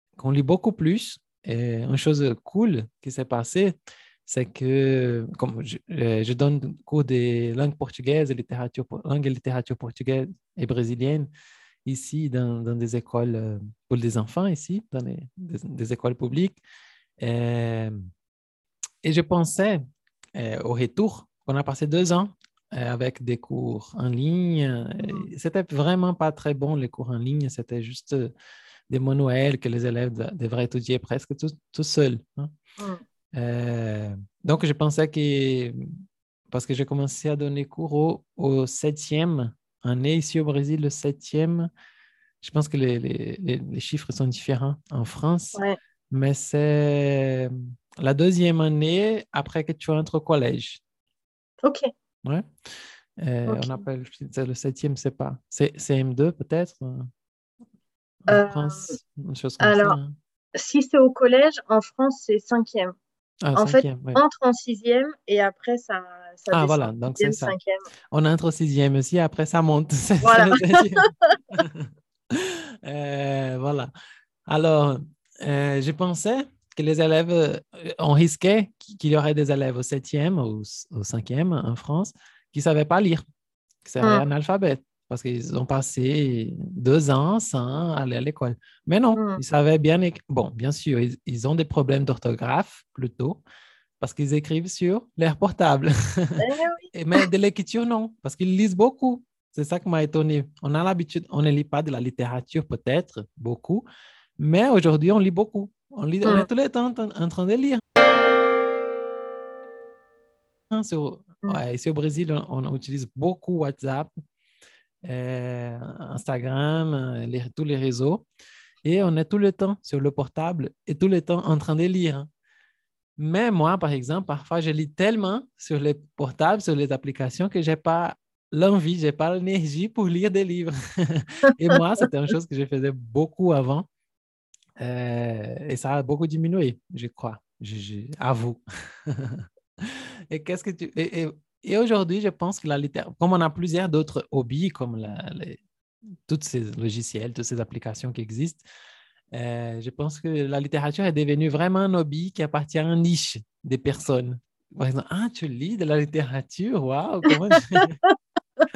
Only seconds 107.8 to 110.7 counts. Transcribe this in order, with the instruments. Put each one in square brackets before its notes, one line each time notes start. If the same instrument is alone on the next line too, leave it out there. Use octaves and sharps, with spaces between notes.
[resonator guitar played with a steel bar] A#3 C4 [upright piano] D5